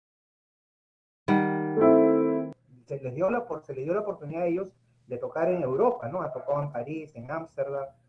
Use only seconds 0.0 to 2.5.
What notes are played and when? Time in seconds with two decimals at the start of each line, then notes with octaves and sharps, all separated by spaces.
1.28 D#3 G3 F#5
1.77 A3 C4 E4